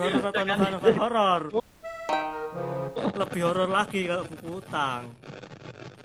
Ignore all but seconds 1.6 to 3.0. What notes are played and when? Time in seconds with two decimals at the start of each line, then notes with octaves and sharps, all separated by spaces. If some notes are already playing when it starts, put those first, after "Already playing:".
1.84 E5
2.09 D#3 G5
2.32 A#4
2.53 C#3 E3 F3